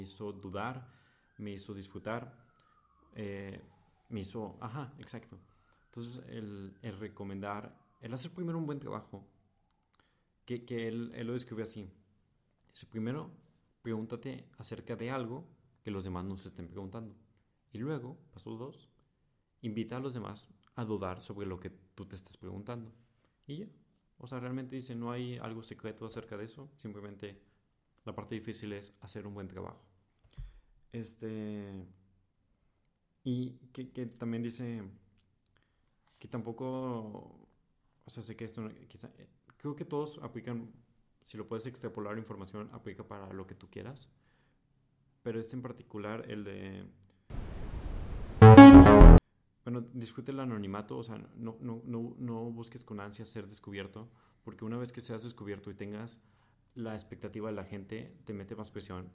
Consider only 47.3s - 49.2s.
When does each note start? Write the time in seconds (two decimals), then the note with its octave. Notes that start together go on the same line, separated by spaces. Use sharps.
48.42 A2
48.57 C#4
48.73 E1
48.86 G#2
49.00 E1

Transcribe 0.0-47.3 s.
hizo dudar, me hizo disfrutar, eh, me hizo, ajá, exacto. Entonces, el, el, recomendar, el hacer primero un buen trabajo, que, que él, él lo describe así primero, pregúntate acerca de algo que los demás no se estén preguntando. Y luego, paso dos, invita a los demás a dudar sobre lo que tú te estás preguntando. Y ya. O sea, realmente dice, no hay algo secreto acerca de eso. Simplemente la parte difícil es hacer un buen trabajo. Este. Y que, que también dice que tampoco. O sea, sé que esto. Quizá, creo que todos aplican si lo puedes extrapolar información, aplica para lo que tú quieras. Pero este en particular, el de,